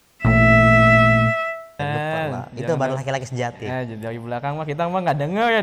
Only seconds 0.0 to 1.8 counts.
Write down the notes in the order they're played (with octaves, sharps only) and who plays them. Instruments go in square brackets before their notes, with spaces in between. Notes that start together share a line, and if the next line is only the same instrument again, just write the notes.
[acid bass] A1 [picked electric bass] A#2 A3 [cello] E5